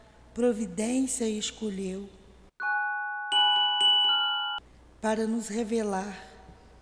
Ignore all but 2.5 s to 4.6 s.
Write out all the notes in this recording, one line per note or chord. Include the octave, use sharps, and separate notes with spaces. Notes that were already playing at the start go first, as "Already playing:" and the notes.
G#5 C#6 F#6
G#5 B5 F#6 F#7
F#7
F#7
A5 F6 F#7